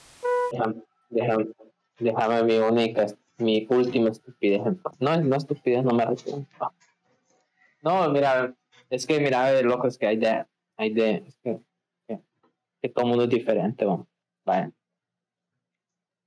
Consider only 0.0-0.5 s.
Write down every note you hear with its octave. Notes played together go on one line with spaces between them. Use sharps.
B4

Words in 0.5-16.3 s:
déjame, déjame, déjame mi única mi última estupidez no no estupidez no me refiero no mira es que mira loco es que hay de hay de es que, que, que todo mundo es diferente vamos. vaya